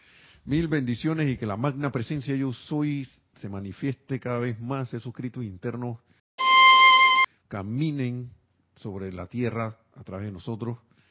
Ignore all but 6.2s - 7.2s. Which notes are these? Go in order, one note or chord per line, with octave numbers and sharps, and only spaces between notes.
C6